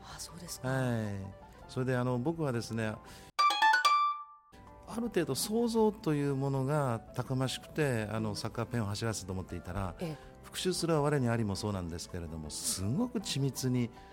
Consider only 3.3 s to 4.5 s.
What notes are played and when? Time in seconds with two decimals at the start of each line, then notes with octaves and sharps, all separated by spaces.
3.39 D6
3.50 G#5
3.62 A5
3.73 F#6
3.85 D6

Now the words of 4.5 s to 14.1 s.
ある程度想像というものがたくましくてあのサッカーペンを走らせと思っていたら、ええ、復讐するは我にありもそうなんですけれどもすごく緻密に